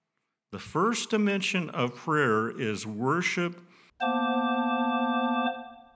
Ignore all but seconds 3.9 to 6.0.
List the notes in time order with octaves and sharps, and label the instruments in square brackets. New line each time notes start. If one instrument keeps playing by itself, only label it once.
[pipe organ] A#3 B3 C5 A5 D6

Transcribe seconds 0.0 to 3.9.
The first dimension of prayer is worship